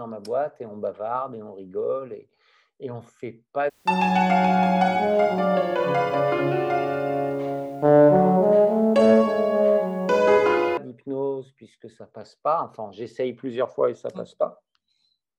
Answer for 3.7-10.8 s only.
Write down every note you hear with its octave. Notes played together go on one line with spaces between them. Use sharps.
F#3 A5
G#5
F#5
F5
G#5
G#5
F#5
G#3
F5
F#3
D5
F3 C#5
B4
C#3
F5
C#3 D5
F4
C#3
F#4
F5
D3
F#3
G#3
A3
A3 C#5
G#3
G#3
F#3
G#3 B4
G#4
F4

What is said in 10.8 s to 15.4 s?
d'hypnose puisque ça ne passe pas. Enfin, j'essaye plusieurs fois et ça ne mmh. passe pas.